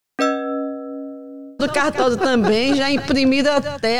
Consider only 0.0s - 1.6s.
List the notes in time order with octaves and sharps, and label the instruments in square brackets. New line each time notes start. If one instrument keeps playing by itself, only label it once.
[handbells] C#4 B4 D#5 E6